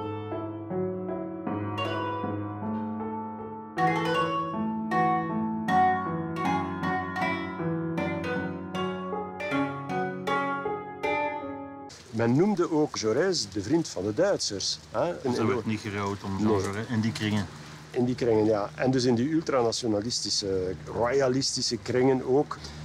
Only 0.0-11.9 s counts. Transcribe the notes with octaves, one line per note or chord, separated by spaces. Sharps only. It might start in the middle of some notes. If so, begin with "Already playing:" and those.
Already playing: G#2 A4
E4
F#3
E4
G#2
C#5
E4 B4
G#2
A3
A4
A4
E3 F#4
G#4
A4
B4
E3 C#5
A3
E3 F#4
A3
F#2 F#4
E3
F#4
F#2 G#4
F#2 F#4
F#4
F#2 E4
E3
F#2 D4
B3
F#2
F#3 C#4
G#4
D4
C#3 C#4
F#3 B3
C#4 G#4
G#4
D4 G#4
C#4